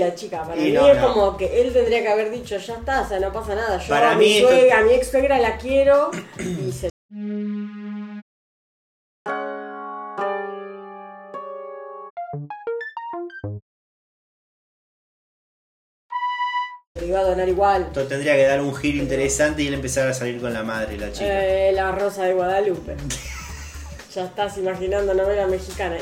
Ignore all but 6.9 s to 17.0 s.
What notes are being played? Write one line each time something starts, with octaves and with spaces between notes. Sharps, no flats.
G#3
G#3 C#4 F#5
G3 G#4 D5
C#5
F5
D3
G#5
A#4
A6
A#5
F4
G6
G#2
B5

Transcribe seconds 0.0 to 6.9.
la chica. Para Y mí no, es no. como que él tendría que haber dicho, ya está, o sea, no pasa nada. Yo Para a, mí mi esto- suegra, a mi ex suegra la quiero y se